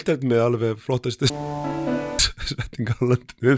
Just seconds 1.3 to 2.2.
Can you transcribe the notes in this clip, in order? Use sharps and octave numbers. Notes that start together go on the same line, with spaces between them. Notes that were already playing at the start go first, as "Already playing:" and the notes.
Already playing: D3 D4
C#4 E4
B3 D4